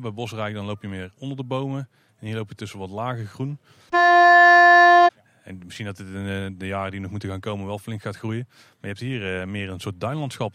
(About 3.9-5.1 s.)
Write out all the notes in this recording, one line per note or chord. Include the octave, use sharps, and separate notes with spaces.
F4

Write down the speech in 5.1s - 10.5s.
En misschien dat het in de jaren die nog moeten gaan komen wel flink gaat groeien. Maar je hebt hier meer een soort duinlandschap.